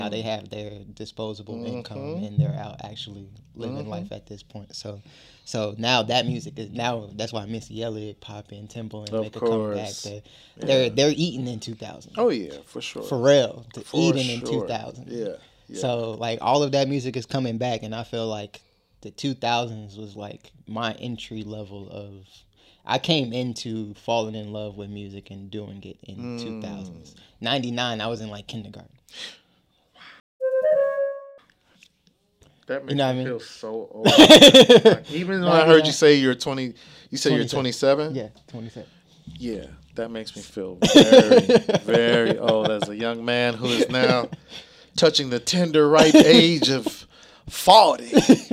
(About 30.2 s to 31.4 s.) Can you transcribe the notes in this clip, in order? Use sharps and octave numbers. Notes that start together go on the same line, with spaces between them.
C5
C5
D#5
C#5